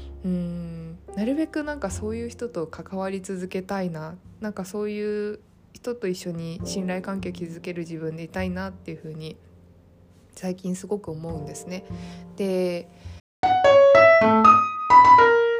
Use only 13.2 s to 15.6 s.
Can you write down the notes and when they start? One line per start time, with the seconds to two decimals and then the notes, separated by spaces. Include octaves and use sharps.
13.43 F#5
13.64 C#5
13.95 E5
14.21 A3
14.45 D#6
14.90 B5
15.05 B5
15.18 A#4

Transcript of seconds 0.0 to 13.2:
うんなるべくなんかそういう人と関わり続けたいななんかそういう人と一緒に信頼関係を築ける自分でいたいなっていうふうに最近すごく思うんですね。で